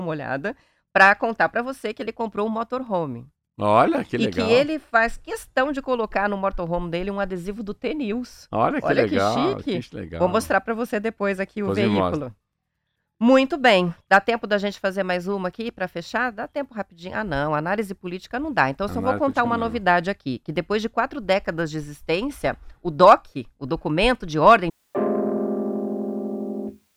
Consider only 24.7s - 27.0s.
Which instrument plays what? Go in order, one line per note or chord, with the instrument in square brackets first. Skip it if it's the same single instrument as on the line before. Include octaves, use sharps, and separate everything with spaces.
[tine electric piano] G#3 A3 C4 F4 G4 D5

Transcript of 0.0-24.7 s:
uma olhada, para contar para você que ele comprou um motorhome. Olha, que e legal. que ele faz questão de colocar no motorhome dele um adesivo do T-News. Olha que Olha que legal. chique. que legal. Vou mostrar para você depois aqui o veículo. Muito bem. Dá tempo da gente fazer mais uma aqui para fechar? Dá tempo rapidinho. Ah, não. Análise política não dá. Então, eu só vou contar uma não. novidade aqui: que depois de quatro décadas de existência, o DOC, o documento de ordem